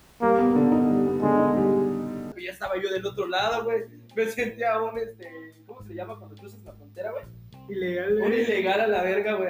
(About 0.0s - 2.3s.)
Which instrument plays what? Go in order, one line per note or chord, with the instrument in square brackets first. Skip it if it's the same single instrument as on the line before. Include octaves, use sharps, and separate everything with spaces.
[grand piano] G3 [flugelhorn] A#3
[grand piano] B3
D3
D#4
G3
B3
[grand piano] D3 [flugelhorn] G#3
[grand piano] D#4
G3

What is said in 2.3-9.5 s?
Pero ya estaba yo del otro lado, güey. Me sentía un, este, ¿cómo se llama cuando cruzas la frontera, güey? Ilegal, Un güey. ilegal a la verga, güey.